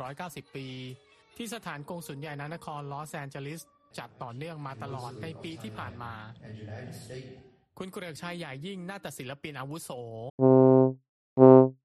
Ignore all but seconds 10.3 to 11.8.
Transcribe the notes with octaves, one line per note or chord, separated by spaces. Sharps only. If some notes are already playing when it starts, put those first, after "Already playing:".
C3
C3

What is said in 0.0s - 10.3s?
190 ปี ที่สถานกงสุลใหญ่นครลอสแอนเจลิสจัดต่อเนื่องมาตลอดในปีที่ผ่านมาคุณเกรียกชัยใหญ่ยิ่งนาฏศิลปินอาวุโส